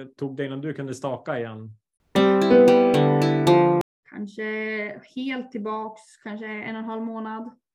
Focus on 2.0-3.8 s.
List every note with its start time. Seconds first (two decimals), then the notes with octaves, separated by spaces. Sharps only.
2.15 G3 C4
2.41 E4
2.50 B3
2.68 G3
2.94 D3
3.22 E4
3.47 F3